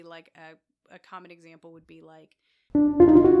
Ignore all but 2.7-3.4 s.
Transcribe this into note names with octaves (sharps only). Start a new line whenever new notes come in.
D4
F4
D#4
F4
F#4